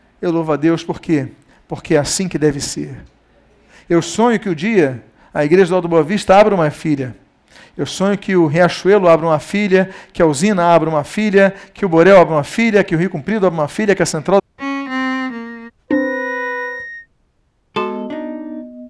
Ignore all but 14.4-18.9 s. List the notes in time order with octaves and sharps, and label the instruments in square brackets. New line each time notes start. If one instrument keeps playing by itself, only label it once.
[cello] C#4
C4
A#3
[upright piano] C4 [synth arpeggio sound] D4 [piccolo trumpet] B4 [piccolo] A#6
[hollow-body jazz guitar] G#3 A4 [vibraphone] B3 D#5 [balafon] F#4 C6
[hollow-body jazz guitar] D4 D#4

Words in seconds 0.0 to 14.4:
eu louvo a Deus por quê? Porque é assim que deve ser. Eu sonho que o dia a igreja do Alto Boa Vista abra uma filha. Eu sonho que o Riachuelo abra uma filha, que a Usina abra uma filha, que o Borel abra uma filha, que o Rio Comprido abra uma filha, que a Central